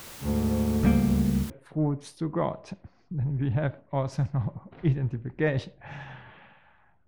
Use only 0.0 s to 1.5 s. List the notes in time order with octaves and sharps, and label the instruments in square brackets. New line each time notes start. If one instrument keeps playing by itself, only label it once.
[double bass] D2 G#2
[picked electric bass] C#2 G3 A#3